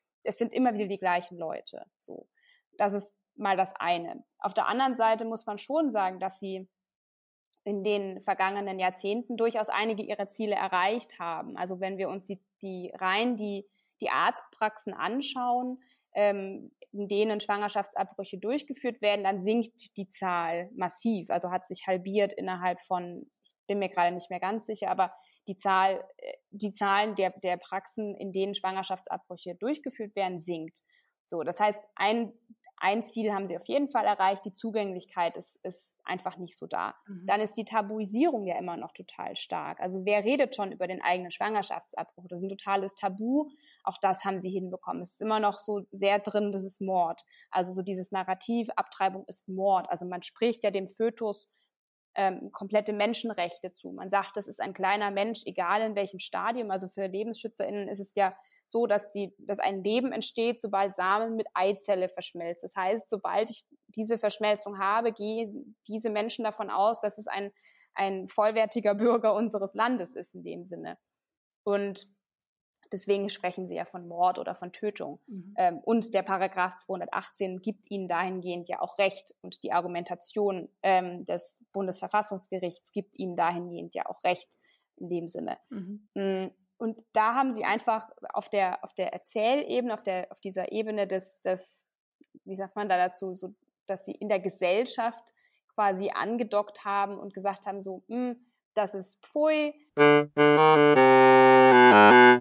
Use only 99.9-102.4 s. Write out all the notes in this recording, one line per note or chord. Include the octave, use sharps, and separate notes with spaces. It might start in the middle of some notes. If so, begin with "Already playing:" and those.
D3
D3
D#3
D3
C3
B2
G#2
B2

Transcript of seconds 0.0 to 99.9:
es sind immer wieder die gleichen Leute. So, das ist mal das eine. Auf der anderen Seite muss man schon sagen, dass sie in den vergangenen Jahrzehnten durchaus einige ihrer Ziele erreicht haben. Also wenn wir uns die, die rein die, die Arztpraxen anschauen, ähm, in denen Schwangerschaftsabbrüche durchgeführt werden, dann sinkt die Zahl massiv. Also hat sich halbiert innerhalb von, ich bin mir gerade nicht mehr ganz sicher, aber die Zahl, äh, die Zahlen der, der Praxen, in denen Schwangerschaftsabbrüche durchgeführt werden, sinkt. So, das heißt, ein, ein Ziel haben sie auf jeden Fall erreicht, die Zugänglichkeit ist, ist einfach nicht so da. Mhm. Dann ist die Tabuisierung ja immer noch total stark. Also wer redet schon über den eigenen Schwangerschaftsabbruch? Das ist ein totales Tabu. Auch das haben sie hinbekommen. Es ist immer noch so sehr drin, das ist Mord. Also so dieses Narrativ, Abtreibung ist Mord. Also man spricht ja dem Fötus ähm, komplette Menschenrechte zu. Man sagt, das ist ein kleiner Mensch, egal in welchem Stadium. Also für LebensschützerInnen ist es ja so, dass die, dass ein Leben entsteht, sobald Samen mit Eizelle verschmelzt. Das heißt, sobald ich diese Verschmelzung habe, gehen diese Menschen davon aus, dass es ein, ein vollwertiger Bürger unseres Landes ist in dem Sinne. Und Deswegen sprechen sie ja von Mord oder von Tötung. Mhm. Ähm, und der Paragraph 218 gibt ihnen dahingehend ja auch Recht. Und die Argumentation ähm, des Bundesverfassungsgerichts gibt ihnen dahingehend ja auch Recht in dem Sinne. Mhm. Mm, und da haben sie einfach auf der, auf der Erzählebene, auf der, auf dieser Ebene des, des, wie sagt man da dazu, so, dass sie in der Gesellschaft quasi angedockt haben und gesagt haben, so, mh, hm, das ist Pfui,